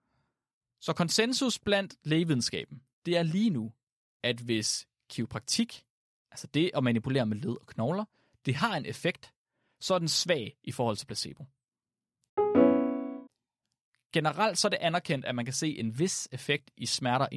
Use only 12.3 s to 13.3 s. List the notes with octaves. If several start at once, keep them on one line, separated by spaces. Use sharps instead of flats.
G#4
B3 C#4 E4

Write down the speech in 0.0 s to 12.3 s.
Så konsensus blandt lægevidenskaben, det er lige nu, at hvis kiropraktik, altså det at manipulere med led og knogler, det har en effekt, så er den svag i forhold til placebo.